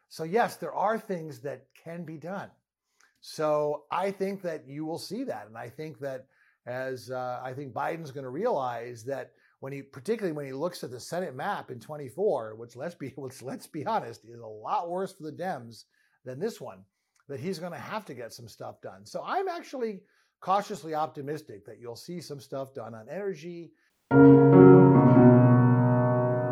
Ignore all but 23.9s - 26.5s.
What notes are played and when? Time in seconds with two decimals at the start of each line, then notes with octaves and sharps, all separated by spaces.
24.11 C#3 A#4
24.32 C#3
24.53 F#3
24.73 F#3
24.95 B2
25.15 B2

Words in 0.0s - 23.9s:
So, yes, there are things that can be done. So I think that you will see that, and I think that as uh, I think Biden's going to realize that when he, particularly when he looks at the Senate map in 24, which let's be which, let's be honest is a lot worse for the Dems than this one, that he's going to have to get some stuff done. So I'm actually cautiously optimistic that you'll see some stuff done on energy.